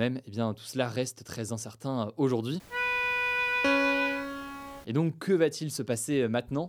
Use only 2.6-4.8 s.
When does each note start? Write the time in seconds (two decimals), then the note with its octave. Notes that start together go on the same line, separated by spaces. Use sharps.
2.73 B4
3.64 C#4